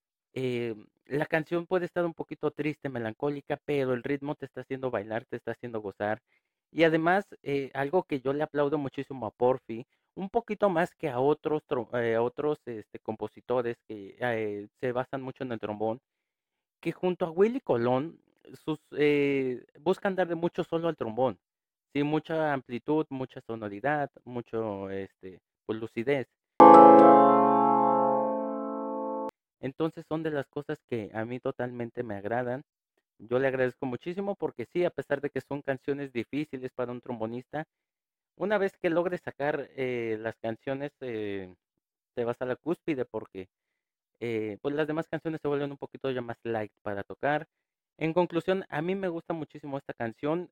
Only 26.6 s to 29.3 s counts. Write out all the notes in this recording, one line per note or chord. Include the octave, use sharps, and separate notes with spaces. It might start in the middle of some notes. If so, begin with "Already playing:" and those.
Already playing: C#3 E3 A3 C5
E5
F5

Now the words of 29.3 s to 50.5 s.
Entonces son de las cosas que a mí totalmente me agradan. Yo le agradezco muchísimo porque sí, a pesar de que son canciones difíciles para un trombonista, una vez que logres sacar eh, las canciones, eh, te vas a la cúspide porque eh, pues las demás canciones se vuelven un poquito ya más light para tocar. En conclusión, a mí me gusta muchísimo esta canción.